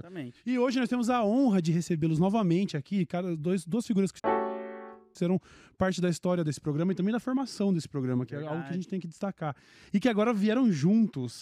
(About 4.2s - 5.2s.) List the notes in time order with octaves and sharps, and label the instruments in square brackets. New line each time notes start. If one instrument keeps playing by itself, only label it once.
[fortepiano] A3 C#4 F#4 G4 A4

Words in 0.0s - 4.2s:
Exatamente. E hoje nós temos a honra de recebê-los novamente aqui, cara, dois, duas figuras que